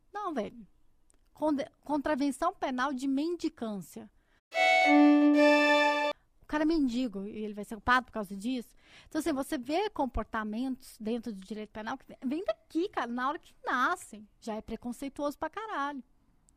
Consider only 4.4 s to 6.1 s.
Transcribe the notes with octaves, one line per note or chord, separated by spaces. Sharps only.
E5 F#5
D4
D5 A5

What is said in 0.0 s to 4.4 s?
Não, velho contravenção penal de mendicância.